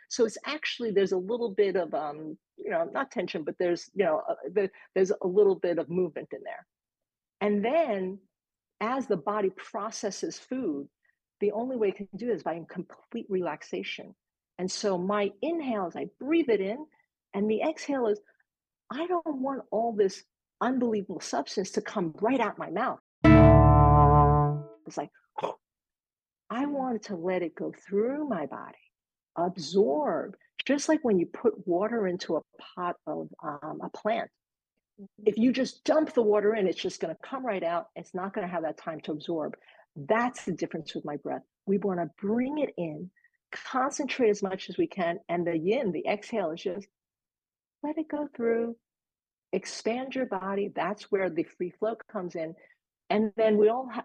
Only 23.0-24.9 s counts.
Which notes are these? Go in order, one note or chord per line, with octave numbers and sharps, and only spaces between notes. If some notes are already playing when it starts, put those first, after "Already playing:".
C#2 A2 D3 D#4 E4 A4 E5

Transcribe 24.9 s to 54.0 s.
It's like, I want to let it go through my body, absorb, just like when you put water into a pot of um, a plant. If you just dump the water in, it's just going to come right out. It's not going to have that time to absorb. That's the difference with my breath. We want to bring it in, concentrate as much as we can, and the yin, the exhale, is just let it go through, expand your body. That's where the free flow comes in. And then we all